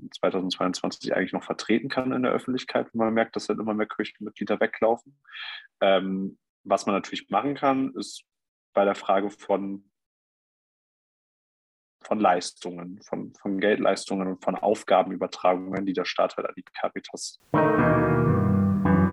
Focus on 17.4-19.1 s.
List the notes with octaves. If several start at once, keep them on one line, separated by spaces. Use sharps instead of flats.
D#3 A3 D#4
D#2 B2 E3 A#3
G2
F#2 E3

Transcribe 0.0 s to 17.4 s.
2022 eigentlich noch vertreten kann in der Öffentlichkeit, wenn man merkt, dass halt immer mehr Kirchenmitglieder weglaufen. Ähm, was man natürlich machen kann, ist bei der Frage von, von Leistungen, von, von Geldleistungen und von Aufgabenübertragungen, die der Staat halt an die Caritas